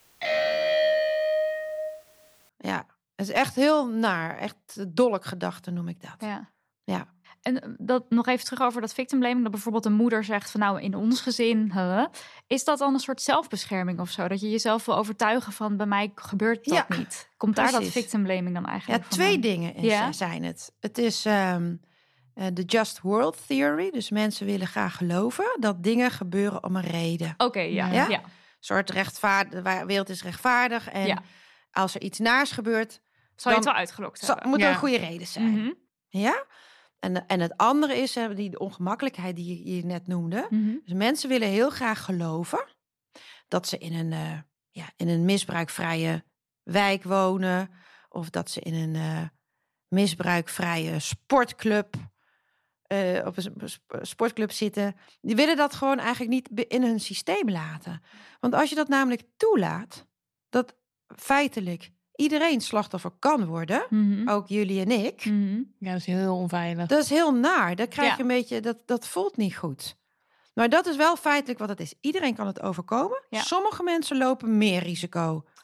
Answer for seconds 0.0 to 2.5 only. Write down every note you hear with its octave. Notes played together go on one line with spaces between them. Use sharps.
D#5 F5